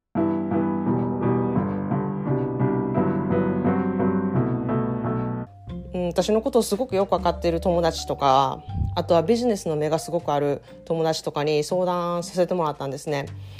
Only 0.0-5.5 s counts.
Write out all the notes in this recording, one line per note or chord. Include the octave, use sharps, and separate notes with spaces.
G2 E3 B3 E4
G2 E3 B3 E4
E1 E2 B2 G3
E1 E2 B2 G3
G1 G2 D3
G1 G2 D3
C2 B2 G3 D4
C2 B2 G3 D4
G1 G2 F#3 B3 E4
G1 G2 F#3 B3 E4
G2 F#3 C4 F#4
G2 F#3 C4 F#4
C2 B2 A3
C2 B2 A3
B1 B2 A3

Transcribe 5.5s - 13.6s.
う、うん、私のことをすごくよく分かっている友達とかあとはビジネスの目がすごくある友達とかに相談させてもらったんですね。